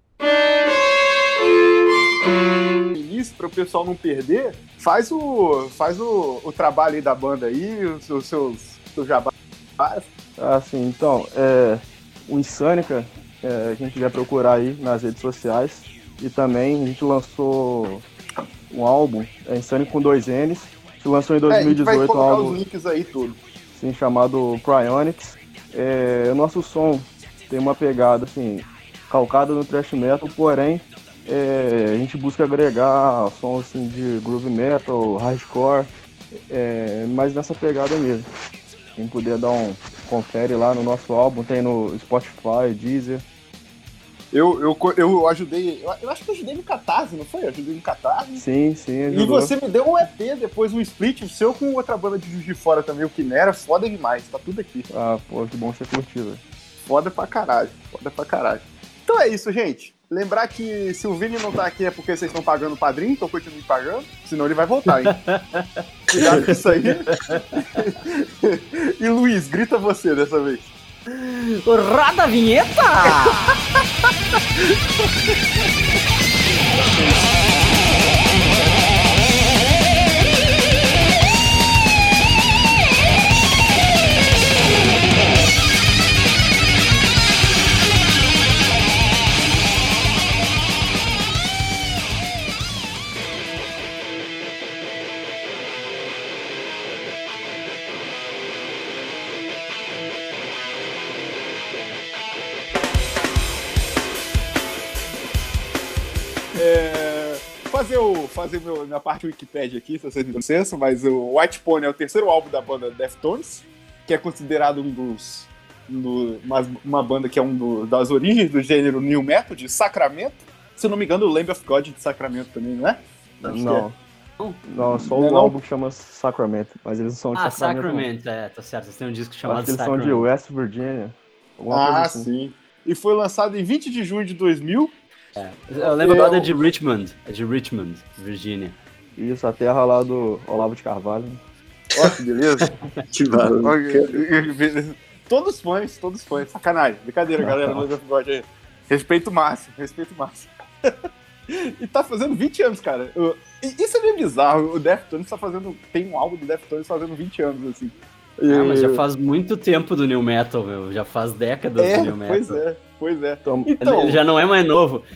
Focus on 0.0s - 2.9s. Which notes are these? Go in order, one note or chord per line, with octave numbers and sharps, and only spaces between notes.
D4 D#4
C5 C#5
F4 A4
C6 D6
F#3 F4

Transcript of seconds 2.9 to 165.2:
início, para o pessoal não perder. Faz o, faz o, o trabalho aí da banda aí, os, os seus, seus jabá. Ah, sim, então, é, o Insânica, é, a gente vai procurar aí nas redes sociais. E também a gente lançou um álbum, é Insânica com dois N's. Gente lançou em É, a gente vai 2018 um colocar álbum links aí tudo. assim, chamado Cryonics. É, o nosso som tem uma pegada assim, calcada no thrash metal, porém é, a gente busca agregar sons assim, de groove metal, hardcore, é, mas nessa pegada mesmo. Quem puder dar um confere lá no nosso álbum, tem no Spotify, Deezer. Eu, eu, eu ajudei, eu, eu acho que eu ajudei no Catarse, não foi? Eu ajudei no Catarse. Sim, sim, E ajudou. você me deu um EP, depois um split, o seu com outra banda de Juiz de Fora também, o Quimera, foda demais, tá tudo aqui. Ah, pô, que bom você curtiu, velho. Foda pra caralho, foda pra caralho. Então é isso, gente. Lembrar que se o Vini não tá aqui é porque vocês estão pagando o padrinho, então continue pagando, senão ele vai voltar, hein? Cuidado com isso aí. e Luiz, grita você dessa vez. Roda a vinheta! fazer o, fazer meu, minha parte Wikipedia aqui, se vocês me dão licença, mas o White Pony é o terceiro álbum da banda Deftones, que é considerado um dos. um do- uma, uma banda que é um do- das origens do gênero New Metal, de Sacramento. Se eu não me engano, o Lamb of God de Sacramento também, não é? Acho que Não. Não, só Não é o não? álbum que chama Sacramento, mas eles não são de Ah, Sacramento. não. Sacramento, é, tá certo. Vocês têm um disco chamado que eles são de Sacramento. West Virginia. Ah, assim. sim. E foi lançado em 20 de junho de 2000. Eu lembro É, agora é o- de Richmond, é de Richmond, Virgínia. Isso, a terra lá do Olavo de Carvalho. Ó, que beleza. Que barulho. Todos fãs, todos fãs. Sacanagem. Brincadeira, galera. Aí. Respeito máximo, respeito máximo. e tá fazendo 20 anos, cara. Eu- Isso é meio bizarro. O Deftones tá fazendo. Tem um álbum do Deftones fazendo 20 anos, assim. Ah, mas já E- faz muito tempo do New Metal, meu. Já faz décadas É, do New Metal. pois é, pois é. Então, Então, Ele já não é mais novo.